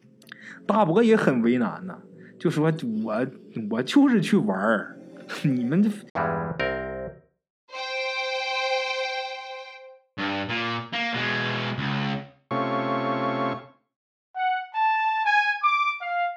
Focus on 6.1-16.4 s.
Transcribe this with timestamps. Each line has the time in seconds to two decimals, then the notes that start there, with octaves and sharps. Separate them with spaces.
6.15 E2 G2 E3 G3 G#3
6.59 C2 C4 A#4
7.71 C5 G5
10.18 G2
10.49 A#2
10.93 A#3
11.13 B2 G#3
11.78 C#2
12.51 C3 A3 C#4 F4 C#6
14.36 F#5
14.75 A5
15.25 G#5
15.63 D6
16.01 F5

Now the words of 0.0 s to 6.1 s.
大伯也很为难呢，就说：“我我就是去玩儿，你们就